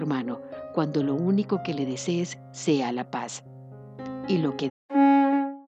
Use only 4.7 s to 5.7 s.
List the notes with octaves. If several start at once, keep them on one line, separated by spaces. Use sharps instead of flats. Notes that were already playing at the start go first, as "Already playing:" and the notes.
C#4